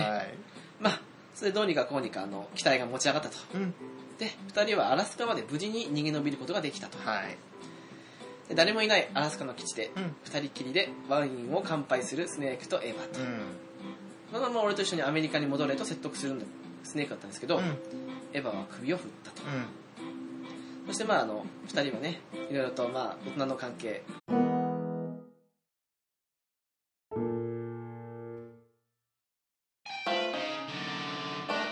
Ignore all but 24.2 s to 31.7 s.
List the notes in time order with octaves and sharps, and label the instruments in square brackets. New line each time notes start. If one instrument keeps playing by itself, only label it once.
[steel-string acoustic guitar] E3 G#3 B3 A#4 F#5
[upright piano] A#2 A4
[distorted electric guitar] G5 G#5
[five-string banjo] A3 F4 C5 [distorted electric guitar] B4
[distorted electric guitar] C#3 [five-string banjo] D#4
[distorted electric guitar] F#2 D3
[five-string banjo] G3 A3 D4 [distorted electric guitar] A#4 D5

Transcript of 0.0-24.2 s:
はい。まあ、それでどうにかこうにかあの、機体が持ち上がったと。うん。で、二人はアラスカまで無事に逃げ延びることができたと。はい。で誰もいないアラスカの基地で、うん二人きりでワインを乾杯するスネークとエヴァと。うん。そのまま俺と一緒にアメリカに戻れと説得するんだスネークだったんですけど、うん。エヴァは首を振ったと。うん。そしてまああの、二人はね、いろいろとまあ大人の関係、